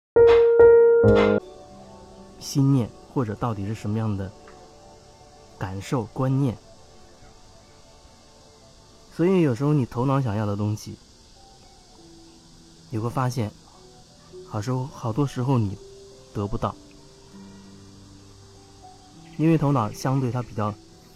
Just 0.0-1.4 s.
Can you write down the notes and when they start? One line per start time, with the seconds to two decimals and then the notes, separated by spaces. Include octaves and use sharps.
0.16 A#4
0.59 A#4
1.03 G#2